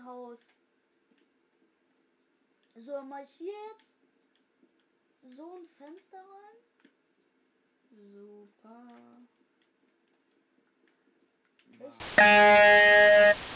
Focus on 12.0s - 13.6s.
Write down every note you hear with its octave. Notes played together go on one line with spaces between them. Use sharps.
D#5 G#5